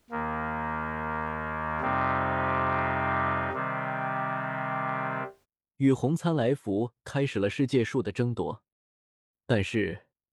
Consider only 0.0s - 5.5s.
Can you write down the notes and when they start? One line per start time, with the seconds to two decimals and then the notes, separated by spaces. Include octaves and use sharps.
0.10 D#2 D#3 A#3
1.81 F2 C3 G3 C4 D#4
3.52 C3 D#3 G3 C4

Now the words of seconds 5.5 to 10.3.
与红参来福开始了世界树的争夺。但是，